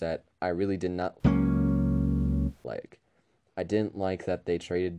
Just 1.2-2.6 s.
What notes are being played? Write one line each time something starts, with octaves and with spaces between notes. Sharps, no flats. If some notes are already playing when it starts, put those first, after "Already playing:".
C#2 F#3 A#3 C#4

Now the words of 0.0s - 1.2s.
that I really did not